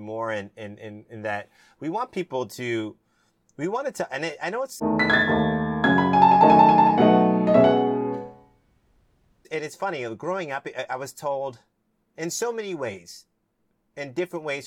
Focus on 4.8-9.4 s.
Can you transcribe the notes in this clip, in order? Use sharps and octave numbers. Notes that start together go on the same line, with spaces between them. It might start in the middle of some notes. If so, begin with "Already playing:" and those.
Already playing: E2 D#3 A3 D#4
B6
G#6
A6
D#2 D#3 A3 D#4
F#2 C#3 F#3 G#6
B5
G#5
A5
G#5
F#2 D#3 A3 D#4 A5
G#5
A5
G#5
A5
G#5
B2 F#3 A3 D#4 F#5
D#5
B2 G#3 C#4 E5
F#5